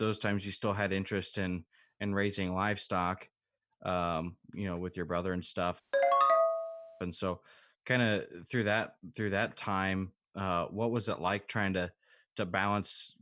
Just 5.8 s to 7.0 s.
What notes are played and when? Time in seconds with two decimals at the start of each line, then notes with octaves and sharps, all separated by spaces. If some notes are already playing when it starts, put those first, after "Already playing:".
5.93 C#5
6.02 F5
6.12 C#6
6.21 D#6
6.30 E5